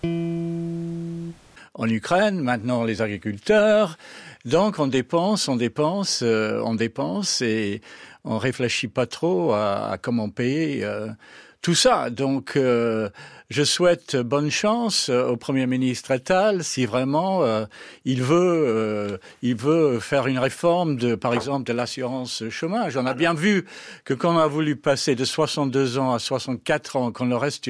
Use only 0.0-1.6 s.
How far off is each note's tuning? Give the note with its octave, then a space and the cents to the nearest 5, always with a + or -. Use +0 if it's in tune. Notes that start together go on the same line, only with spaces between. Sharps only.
E3 +35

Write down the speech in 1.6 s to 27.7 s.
en Ukraine. Maintenant, les agriculteurs. Donc, on dépense, on dépense, on dépense et on réfléchit pas trop à, à comment payer tout ça. Donc, euh, je souhaite bonne chance euh, au Premier ministre Attal si vraiment euh, il veut, il veut faire une réforme de, par exemple, de l'assurance chômage. On a bien vu que quand on a voulu passer de 62 ans à 64 ans, quand le reste